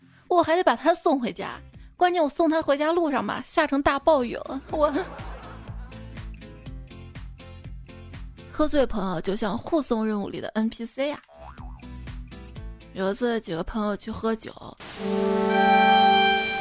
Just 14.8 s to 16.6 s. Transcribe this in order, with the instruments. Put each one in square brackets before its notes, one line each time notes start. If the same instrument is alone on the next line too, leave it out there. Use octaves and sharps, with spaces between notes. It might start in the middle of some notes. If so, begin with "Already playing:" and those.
[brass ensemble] G3 A3 G4
[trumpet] G5